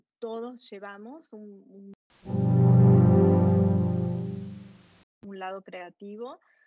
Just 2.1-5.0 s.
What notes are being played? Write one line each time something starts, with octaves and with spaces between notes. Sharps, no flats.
G2 B2 F3 G3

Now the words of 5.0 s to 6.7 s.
lado creativo